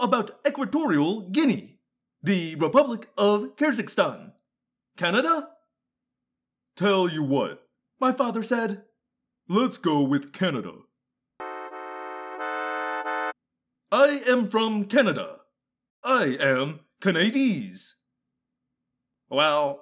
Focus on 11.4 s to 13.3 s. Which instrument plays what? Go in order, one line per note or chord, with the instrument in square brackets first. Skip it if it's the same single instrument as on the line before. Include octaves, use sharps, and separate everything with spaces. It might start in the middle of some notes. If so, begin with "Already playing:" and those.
Already playing: [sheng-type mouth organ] D#4 F#4 A4 C5
D#4 F#4 A4 C5
D#4 A4 C5 F#5 A5
D#4 A4 C5 F#5 A5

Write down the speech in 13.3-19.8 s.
I am from Canada. I am Canadies. Well,